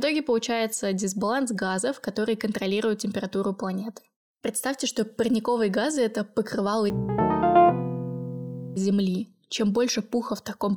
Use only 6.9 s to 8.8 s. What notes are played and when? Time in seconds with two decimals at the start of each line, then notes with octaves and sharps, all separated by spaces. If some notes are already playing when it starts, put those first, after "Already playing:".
Already playing: C2 B2 G3 A4
7.09 G#4
7.18 D#2 D#3 F#3 A3 A4
7.30 D#4 D#5
7.43 F4 F5
7.55 F4 F5
7.68 C3 F3 B3 B4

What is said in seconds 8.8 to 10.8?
Земли. Чем больше пуха в таком